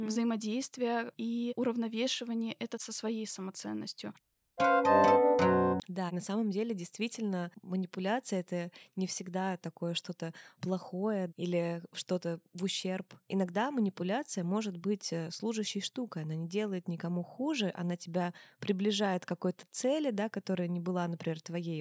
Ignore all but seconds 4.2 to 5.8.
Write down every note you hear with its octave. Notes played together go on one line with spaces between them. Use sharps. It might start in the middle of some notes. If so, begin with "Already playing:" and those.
C#4 B4 C5 F5
G2 C5 D#5 A5
B3 A4
D4
F#2 B2 F#3 C5